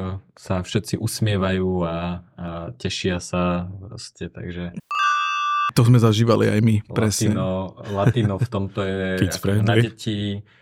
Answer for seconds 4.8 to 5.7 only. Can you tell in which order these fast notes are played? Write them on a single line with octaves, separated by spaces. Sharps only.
D6 D#6 G6 F#6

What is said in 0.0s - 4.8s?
sa všetci usmievajú a, a tešia sa proste, takže...